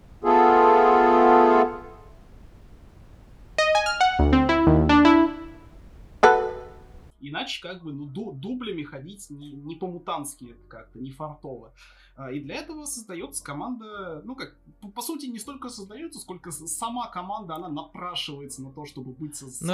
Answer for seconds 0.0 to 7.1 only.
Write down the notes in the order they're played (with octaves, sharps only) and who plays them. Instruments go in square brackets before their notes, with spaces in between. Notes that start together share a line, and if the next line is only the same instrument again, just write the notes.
[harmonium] A3 B3 F4 G#4 A4
[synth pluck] D#5
G#5
F6
F#5
D2
C4
E4
D#2
D4
E4
[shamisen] F#4 A4 B4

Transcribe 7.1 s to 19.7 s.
Иначе, как бы, ну, ду дублями ходить не, не по-мутански это как-то, не фартово. А, и для этого создается команда, ну как, по, сути, не столько создается, сколько сама команда, она напрашивается на то, чтобы быть созданной.